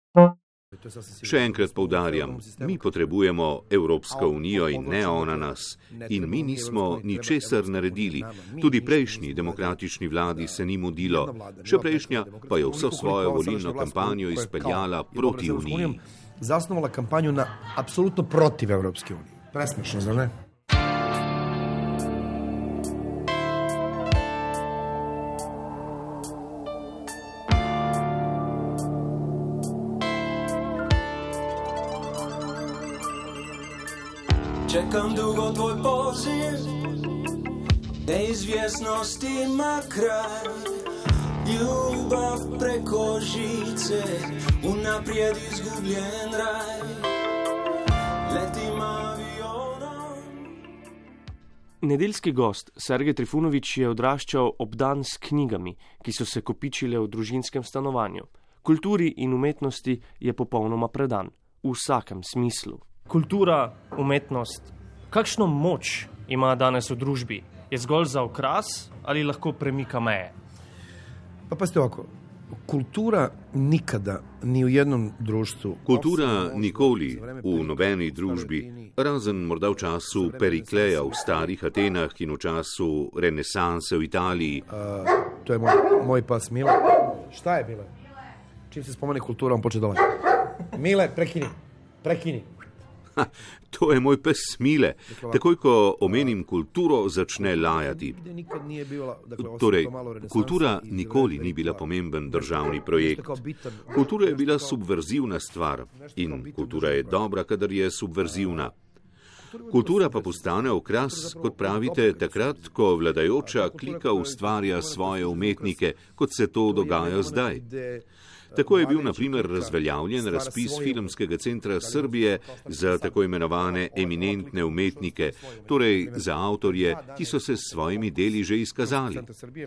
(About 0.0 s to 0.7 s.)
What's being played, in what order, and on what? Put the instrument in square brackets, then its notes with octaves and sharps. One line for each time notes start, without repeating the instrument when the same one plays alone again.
[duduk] F3